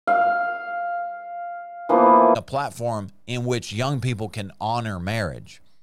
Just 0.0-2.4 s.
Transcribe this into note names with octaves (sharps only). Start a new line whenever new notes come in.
F5
E3 F3 A#3 B3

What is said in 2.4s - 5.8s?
a platform in which young people can honor marriage.